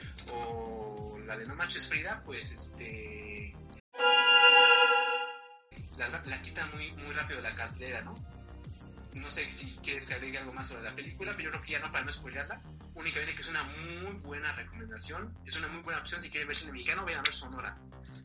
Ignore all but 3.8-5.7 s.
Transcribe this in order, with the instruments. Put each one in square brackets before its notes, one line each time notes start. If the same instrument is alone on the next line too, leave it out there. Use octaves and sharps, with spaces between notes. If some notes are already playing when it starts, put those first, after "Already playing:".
[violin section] B4 G#5 F6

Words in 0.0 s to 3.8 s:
o la de No Manches Frida, pues este